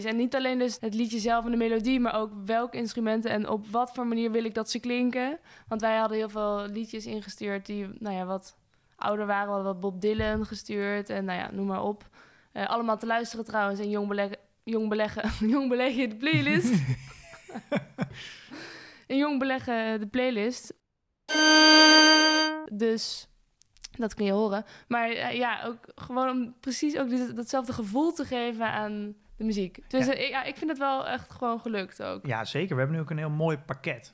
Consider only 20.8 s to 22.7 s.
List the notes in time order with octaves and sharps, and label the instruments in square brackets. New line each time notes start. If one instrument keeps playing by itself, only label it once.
[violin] D#4 G6